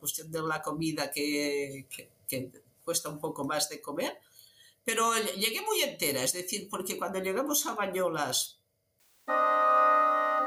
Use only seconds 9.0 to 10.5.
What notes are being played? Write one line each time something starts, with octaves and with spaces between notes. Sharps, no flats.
C4 D4 D#5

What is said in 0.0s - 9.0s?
cuestión de la comida que, cuesta un poco más de comer, pero llegué muy entera, es decir, porque cuando llegamos a Bañolas